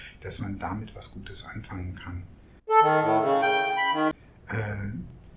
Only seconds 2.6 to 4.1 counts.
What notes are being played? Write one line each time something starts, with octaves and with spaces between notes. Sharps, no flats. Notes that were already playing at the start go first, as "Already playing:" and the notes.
A4
D#3
A2
C#3
G5
B5
D#3